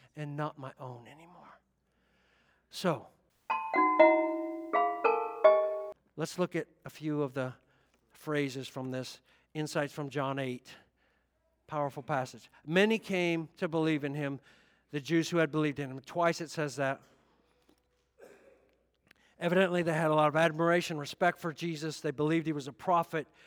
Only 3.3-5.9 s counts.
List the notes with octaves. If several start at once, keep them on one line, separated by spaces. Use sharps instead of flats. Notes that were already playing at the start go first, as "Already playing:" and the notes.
A5 C6
D#4 F#4 F#5
E4 D#5 F#5 A#5
G#4 F5 B5
A4 A#4 G#5 A5 C#6
G4 D#5 G#5